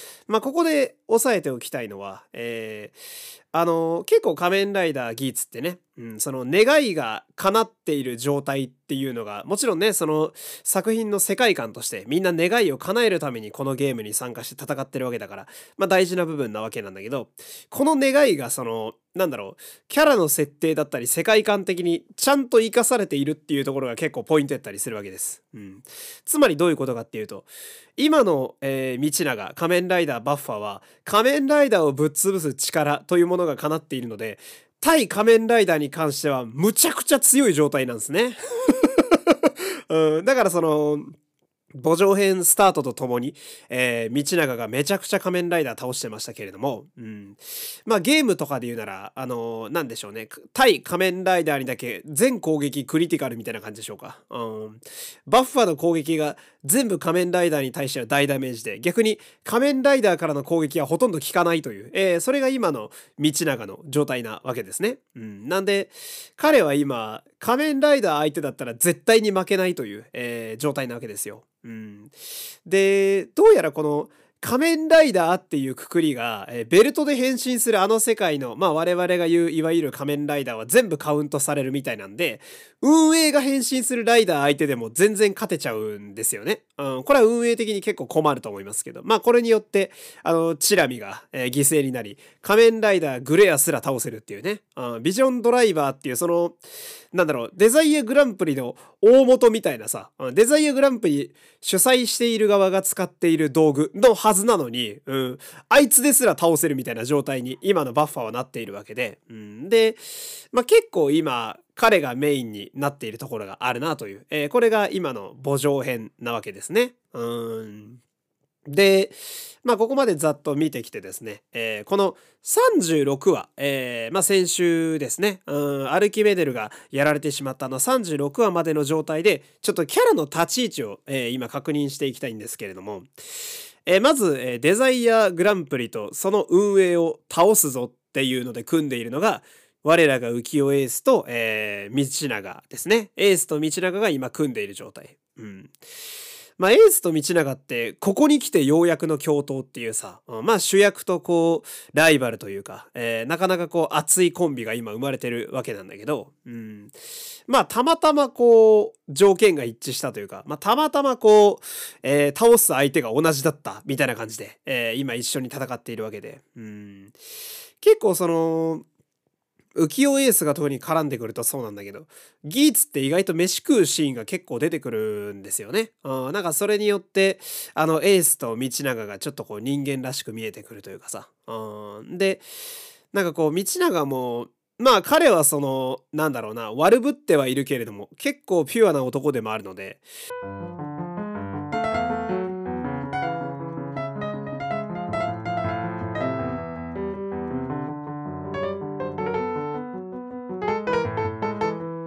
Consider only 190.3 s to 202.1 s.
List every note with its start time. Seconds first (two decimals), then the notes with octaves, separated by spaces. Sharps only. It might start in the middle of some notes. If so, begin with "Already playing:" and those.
Already playing: B4
190.42 G2
190.60 F3
190.79 D3
190.98 F3
191.17 G#3
191.35 G2
191.53 D3
191.72 A3 F5
191.84 E5
191.92 E2 F5
192.10 A3
192.29 F#3
192.47 F#3
192.66 E2
192.84 C#3
193.03 C#3
193.13 F#5
193.22 E3 F5
193.41 C#3
193.60 E3
193.77 C#3
193.96 C#3 E5
194.16 G#3
194.21 D#5
194.34 C#3
194.47 D#5
194.52 C#3
194.60 F5
194.71 G#3 E5
194.90 F3
194.95 F5
195.08 A2 E5
195.20 F5
195.27 A2
195.45 F3 F5
195.57 E5
195.64 A2 F5
195.83 F3
196.01 A2
196.15 D#5
196.20 C3 E5
196.39 E2
196.58 E2
196.76 E2
196.95 G3
197.14 G3
197.32 E2
197.51 C3
197.70 D3
197.88 D3
198.07 D3
198.25 F#2
198.44 G3
198.54 C#5
198.62 G3 D5
198.81 D3
199.00 F#2 C5
199.18 F#3 A4
199.26 A#4
199.34 B3 A4
199.56 D3
199.74 B3
199.94 F#3
200.12 B3
200.31 B3
200.49 F#3
200.62 G#4
200.68 G#3 A4
200.87 E3 B4
200.93 A#4
201.05 A2
201.17 A4
201.24 A2
201.42 G#3 A4
201.61 E3 A4
201.80 E3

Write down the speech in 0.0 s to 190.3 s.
まあ、ここで押さえておきたいのは、えー、あの、結構仮面ライダーギーツってね、うん、その願いが叶っている状態っていうのが、もちろんね、その作品の世界観としてみんな願いを叶えるためにこのゲームに参加して戦ってるわけだから、まあ大事な部分なわけなんだけど、この願いがその、なんだろう、キャラの設定だったり世界観的にちゃんと活かされているっていうところが結構ポイントやったりするわけです。うん。つまりどういうことかっていうと、今の、えー、道長、仮面ライダーバッファは、仮面ライダーをぶっ潰す力というものが叶っているので、対仮面ライダーに関してはむちゃくちゃ強い状態なんですね。うん、だからその、墓場編スタートとともに、えー、道長がめちゃくちゃ仮面ライダー倒してましたけれども、うん。まあゲームとかで言うなら、あのー、なんでしょうね。対仮面ライダーにだけ全攻撃クリティカルみたいな感じでしょうか。うん。バッファの攻撃が全部仮面ライダーに対しては大ダメージで、逆に仮面ライダーからの攻撃はほとんど効かないという、えー、それが今の道長の状態なわけですね。うん。なんで、彼は今、仮面ライダー相手だったら絶対に負けないという、えー、状態なわけですよ。うん。で、どうやらこの仮面ライダーっていうくくりが、えベルトで変身するあの世界の、まあ我々が言ういわゆる仮面ライダーは全部カウントされるみたいなんで、運営が変身するライダー相手でも全然勝てちゃうんですよね。うん、これは運営的に結構困ると思いますけど、まあこれによって、あの、チラミが、えー、犠牲になり、仮面ライダーグレアすら倒せるっていうね、うん、ビジョンドライバーっていうその、なんだろう、デザイアグランプリの大元みたいなさ、デザイアグランプリ主催している側が使っている道具のはずなのに、うん、あいつですら倒せるみたいな状態に今のバッファーはなっているわけで、うん、で、まあ、結構今、彼がメインになっているところがあるなという、えー、これが今の母上編なわけですね。うん。で、まあ、ここまでざっと見てきてですね、えー、この36話、えー、まあ、先週ですね、うん、アルキメデルがやられてしまったあの36話までの状態で、ちょっとキャラの立ち位置を、えー、今確認していきたいんですけれども、え、まず、え、デザイアグランプリとその運営を倒すぞっていうので組んでいるのが、我らが浮世エースと、えー、道長ですね。エースと道長が今組んでいる状態。うん。まあ、エースと道長って、ここに来てようやくの共闘っていうさ、まあ、主役とこう、ライバルというか、えー、なかなかこう、熱いコンビが今生まれてるわけなんだけど、うん。まあ、たまたまこう、条件が一致したというか、まあ、たまたまこう、えー、倒す相手が同じだった、みたいな感じで、えー、今一緒に戦っているわけで、うん。結構その、浮世エースが特に絡んでくるとそうなんだけど、ギーツって意外と飯食うシーンが結構出てくるんですよね。うん、なんかそれによって、あのエースと道長がちょっとこう人間らしく見えてくるというかさ。うん、で、なんかこう道長も、まあ彼はその、なんだろうな、悪ぶってはいるけれども、結構ピュアな男でもあるので、